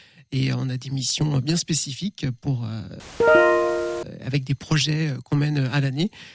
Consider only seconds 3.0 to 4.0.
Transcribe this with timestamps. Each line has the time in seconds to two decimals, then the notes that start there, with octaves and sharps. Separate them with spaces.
3.20 A#4
3.28 D#5
3.35 F4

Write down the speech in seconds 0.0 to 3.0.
et on a des missions bien spécifiques pour euh,